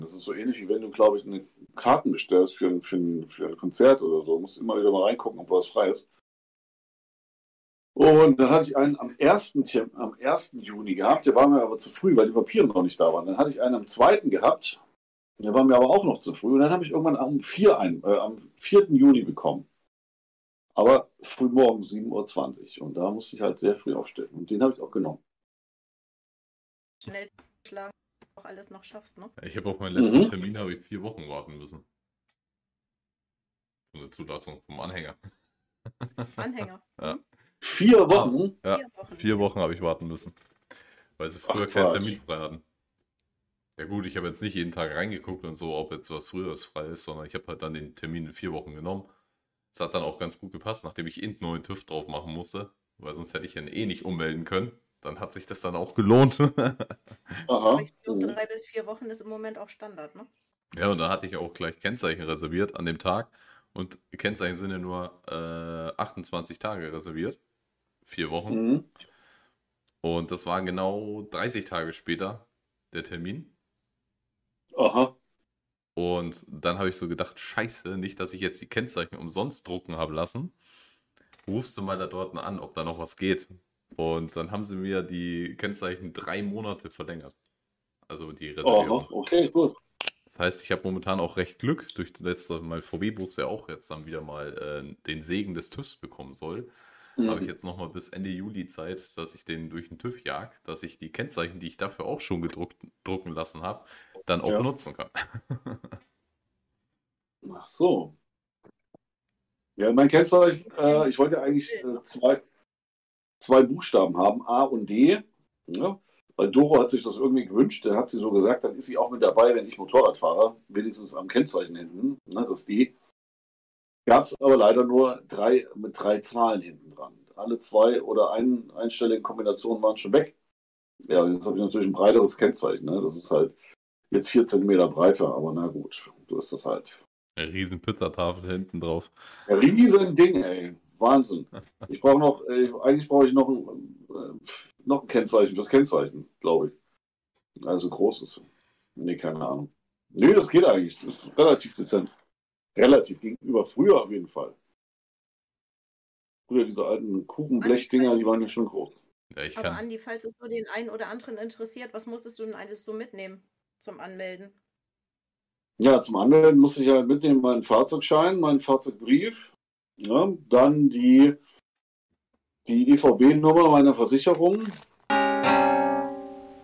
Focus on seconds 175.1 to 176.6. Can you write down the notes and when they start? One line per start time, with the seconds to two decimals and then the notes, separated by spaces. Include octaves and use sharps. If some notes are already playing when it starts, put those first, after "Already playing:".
Already playing: G#3 C#4 G4 A#4
175.43 C3 G3 C#4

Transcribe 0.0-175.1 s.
Das ist so ähnlich wie wenn du, glaube ich, eine Karten bestellst für ein, für, ein, für ein Konzert oder so. Du musst immer wieder mal reingucken, ob was frei ist. Und dann hatte ich einen am 1. Term- am 1. Juni gehabt. Der war mir aber zu früh, weil die Papiere noch nicht da waren. Dann hatte ich einen am 2. gehabt. Der war mir aber auch noch zu früh. Und dann habe ich irgendwann am 4. Ein, äh, am 4. Juni bekommen. Aber früh morgen 7.20 Uhr. Und da musste ich halt sehr früh aufstehen. Und den habe ich auch genommen. Schnell schlagen, auch alles noch schaffst, ne? Ich habe auf meinen letzten Mhm. Termin habe ich vier Wochen warten müssen. Eine Zulassung vom Anhänger. Anhänger. Vier Wochen. Ja, Vier Wochen. Vier Wochen habe ich warten müssen. Weil sie früher Ach, keinen Quatsch. Termin frei hatten. Ja gut, ich habe jetzt nicht jeden Tag reingeguckt und so, ob jetzt was früheres frei ist, sondern ich habe halt dann den Termin in vier Wochen genommen. Es hat dann auch ganz gut gepasst, nachdem ich einen neuen TÜV drauf machen musste, weil sonst hätte ich ihn eh nicht ummelden können. Dann hat sich das dann auch gelohnt. Aha. Ich glaube, Mhm. drei bis vier Wochen ist im Moment auch Standard, ne? Ja, und dann hatte ich auch gleich Kennzeichen reserviert an dem Tag. Und Kennzeichen sind ja nur äh, 28 Tage reserviert. Vier Wochen. Mhm. Und das war genau 30 Tage später der Termin. Aha. Und dann habe ich so gedacht, scheiße, nicht, dass ich jetzt die Kennzeichen umsonst drucken habe lassen. Rufst du mal da dort an, ob da noch was geht. Und dann haben sie mir die Kennzeichen drei Monate verlängert. Also die Reservierung. Aha. Okay, gut. Das heißt, ich habe momentan auch recht Glück, durch das mein VW-Bus ja auch jetzt dann wieder mal äh, den Segen des TÜVs bekommen soll. Habe ich Mhm. jetzt nochmal bis Ende Juli Zeit, dass ich den durch den TÜV jag, dass ich die Kennzeichen, die ich dafür auch schon gedruckt, drucken lassen habe, dann auch Ja. nutzen kann. Ach so. Ja, mein Kennzeichen, äh, ich wollte eigentlich äh, zwei, zwei Buchstaben haben, A und D. Ja? Weil Doro hat sich das irgendwie gewünscht, der hat sie so gesagt, dann ist sie auch mit dabei, wenn ich Motorrad fahre, wenigstens am Kennzeichen hinten, ne, das D. Gab es aber leider nur drei mit drei Zahlen hinten dran. Alle zwei oder ein, einstelligen Kombinationen waren schon weg. Ja, jetzt habe ich natürlich ein breiteres Kennzeichen. Ne? Das ist halt jetzt vier Zentimeter breiter, aber na gut, so ist das halt. Eine riesen Pizzatafel hinten drauf. Ja, riesen Ding, ey. Wahnsinn. Ich brauche noch, äh, eigentlich brauche ich noch ein, äh, noch ein Kennzeichen fürs Kennzeichen, glaube ich. Also großes. Nee, keine Ahnung. Nee, das geht eigentlich. Das ist relativ dezent. Relativ gegenüber früher auf jeden Fall. Früher diese alten Kuchenblechdinger, die waren ja schon groß. Ja, ich Aber kann. Andi, falls es so den einen oder anderen interessiert, was musstest du denn alles so mitnehmen zum Anmelden? Ja, zum anderen muss ich halt mitnehmen meinen Fahrzeugschein, meinen Fahrzeugbrief, ja, dann die, die EVB-Nummer meiner Versicherung